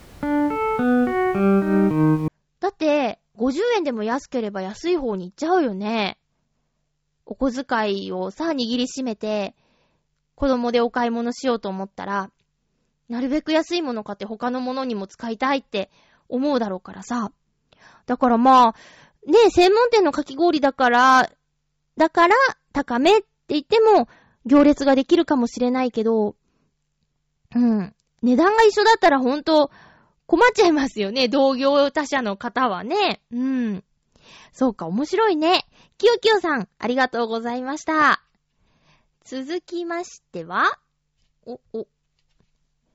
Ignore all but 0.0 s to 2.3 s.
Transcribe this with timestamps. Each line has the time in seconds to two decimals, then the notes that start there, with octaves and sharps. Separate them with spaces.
0.23 D4
0.50 A4
0.79 B3
1.07 F#4
1.35 G3
1.62 D#4
1.91 D#3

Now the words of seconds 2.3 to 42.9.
だって、50円でも安ければ安い方に行っちゃうよね。お小遣いをさ、握りしめて、子供でお買い物しようと思ったら、なるべく安いもの買って他のものにも使いたいって思うだろうからさ。だからまあ、ね専門店のかき氷だから、だから高めって言っても行列ができるかもしれないけど、うん。値段が一緒だったらほんと困っちゃいますよね。同業他社の方はね。うん。そうか、面白いね。きよきよさん、ありがとうございました。続きましては、お、お、